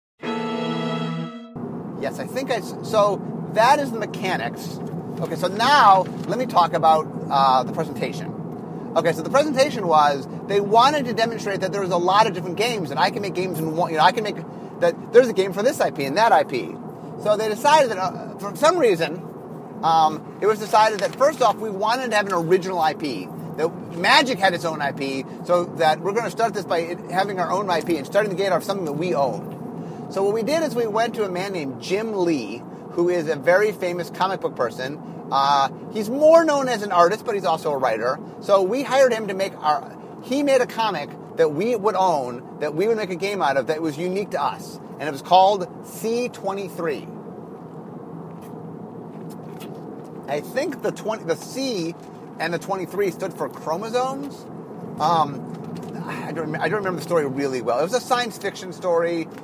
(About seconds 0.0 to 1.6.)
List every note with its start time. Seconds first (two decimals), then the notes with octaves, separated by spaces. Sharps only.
0.23 C3 E3 A#3 B3 G#4 A4 E5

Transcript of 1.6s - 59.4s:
Yes, I think I. So that is the mechanics. Okay, so now let me talk about uh, the presentation. Okay, so the presentation was they wanted to demonstrate that there was a lot of different games, and I can make games in one. You know, I can make that. There's a game for this IP and that IP. So they decided that uh, for some reason, um, it was decided that first off, we wanted to have an original IP. That Magic had its own IP, so that we're going to start this by having our own IP and starting the gate off something that we owned. So what we did is we went to a man named Jim Lee, who is a very famous comic book person. Uh, he's more known as an artist, but he's also a writer. So we hired him to make our. He made a comic that we would own, that we would make a game out of, that was unique to us, and it was called C23. I think the 20, the C and the 23 stood for chromosomes. Um, I don't, I don't remember the story really well. It was a science fiction story.